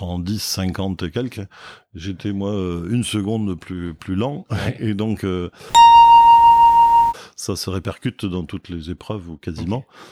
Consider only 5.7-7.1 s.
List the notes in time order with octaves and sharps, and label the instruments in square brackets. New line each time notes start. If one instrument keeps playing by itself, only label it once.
[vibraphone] A#5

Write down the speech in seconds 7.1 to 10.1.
ça se répercute dans toutes les épreuves ou quasiment.